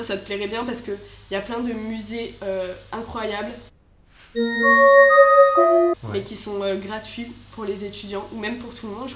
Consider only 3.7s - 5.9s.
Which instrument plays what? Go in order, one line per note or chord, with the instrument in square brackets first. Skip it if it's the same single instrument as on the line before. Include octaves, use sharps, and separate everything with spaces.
[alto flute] A#3 [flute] A#4 [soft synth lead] A#6
[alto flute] C#5 [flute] C#6
[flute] D#6
[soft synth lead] F4 [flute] E5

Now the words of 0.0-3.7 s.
ça te plairait bien parce qu'il y a plein de musées euh, incroyables,